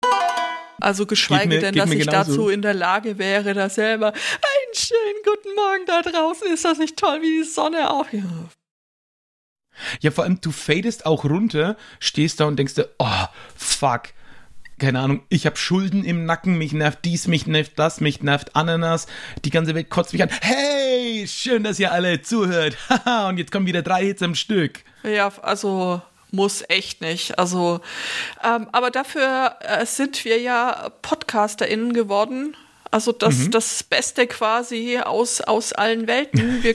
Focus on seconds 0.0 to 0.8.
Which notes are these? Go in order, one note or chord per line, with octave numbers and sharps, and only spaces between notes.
B4
G4
F4
B4
E4